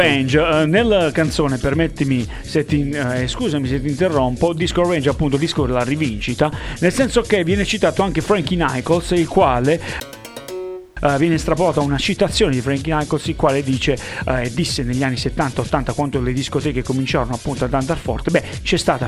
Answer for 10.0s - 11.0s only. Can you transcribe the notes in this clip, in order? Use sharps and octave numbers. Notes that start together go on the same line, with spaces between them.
C#3
A2
A#3
C#3
F#3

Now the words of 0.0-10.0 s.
Revenge, eh, nella canzone, permettimi se ti, eh, scusami se ti interrompo, Disco Revenge appunto disco della rivincita, nel senso che viene citato anche Frankie Nichols, il quale